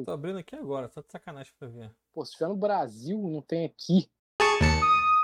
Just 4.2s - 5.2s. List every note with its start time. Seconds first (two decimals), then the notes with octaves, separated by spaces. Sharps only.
4.40 G#4 A5 C#6
4.61 D#2 A5 C#7
4.82 D#6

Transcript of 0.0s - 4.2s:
Tô abrindo aqui agora, só de sacanagem pra ver. Pô, se tiver no Brasil, não tem aqui.